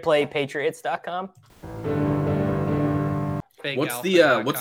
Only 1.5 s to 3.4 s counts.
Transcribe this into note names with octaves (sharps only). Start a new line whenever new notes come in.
A1
G2 D3 A3 D4
A1
G2 D3 A3 D4
A1
G2 D3 A3 D4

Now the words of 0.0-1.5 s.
play, Patriots.com.